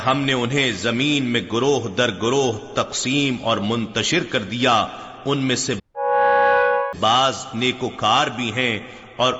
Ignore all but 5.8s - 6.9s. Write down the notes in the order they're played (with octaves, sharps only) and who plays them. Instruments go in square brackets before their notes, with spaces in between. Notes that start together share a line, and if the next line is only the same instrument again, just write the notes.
[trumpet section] B4 C#5 G#5